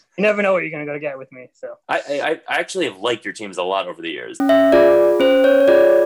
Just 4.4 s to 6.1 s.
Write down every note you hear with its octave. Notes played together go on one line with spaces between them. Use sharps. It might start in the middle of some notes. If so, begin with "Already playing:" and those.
Already playing: C#4
E5
F4 G#4 D5
C#4 C5
C#5
C#5
F4 G#4 D5